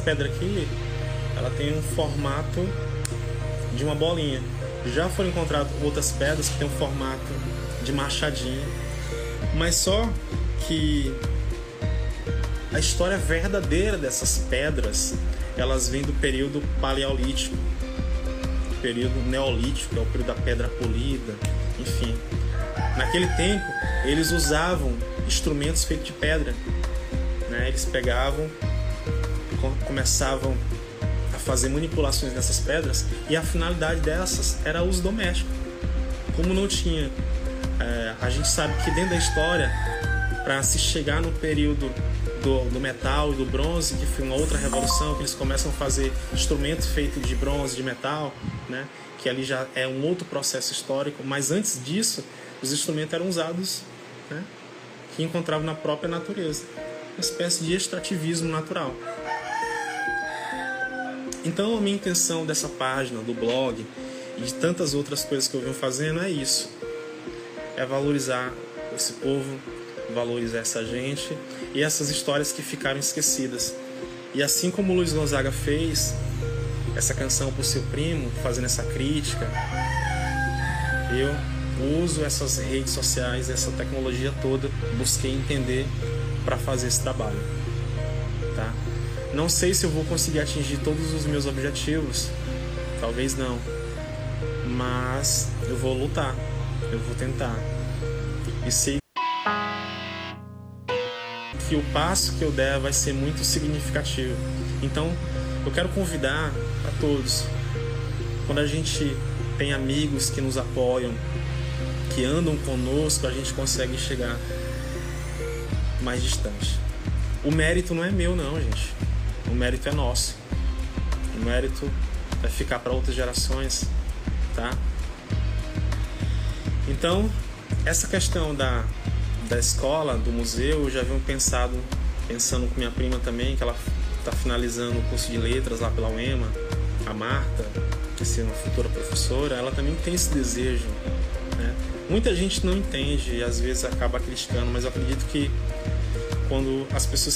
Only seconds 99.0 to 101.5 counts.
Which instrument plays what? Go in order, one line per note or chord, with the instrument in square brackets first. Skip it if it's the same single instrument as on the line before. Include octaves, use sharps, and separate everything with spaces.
[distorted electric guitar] E4 F#4 [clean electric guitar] B5
[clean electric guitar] B1 F#2 G#5 [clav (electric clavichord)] G#3
[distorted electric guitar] A#2 [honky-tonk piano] B4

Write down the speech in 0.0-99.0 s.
pedra aqui, ela tem um formato de uma bolinha. Já foram encontradas outras pedras que tem um formato de machadinha, mas só que a história verdadeira dessas pedras, elas vêm do período paleolítico, período neolítico, é o período da pedra polida, enfim. Naquele tempo, eles usavam instrumentos feitos de pedra. Né? Eles pegavam, começavam fazer manipulações nessas pedras e a finalidade dessas era uso doméstico. Como não tinha, é, a gente sabe que dentro da história para se chegar no período do, do metal e do bronze, que foi uma outra revolução, que eles começam a fazer instrumentos feitos de bronze, de metal, né? que ali já é um outro processo histórico, mas antes disso, os instrumentos eram usados né? que encontravam na própria natureza uma espécie de extrativismo natural. Então, a minha intenção dessa página, do blog e de tantas outras coisas que eu venho fazendo é isso: é valorizar esse povo, valorizar essa gente e essas histórias que ficaram esquecidas. E assim como Luiz Gonzaga fez essa canção por seu primo, fazendo essa crítica, eu uso essas redes sociais, essa tecnologia toda, busquei entender para fazer esse trabalho? Não sei se eu vou conseguir atingir todos os meus objetivos, talvez não, mas eu vou lutar, eu vou tentar. E sei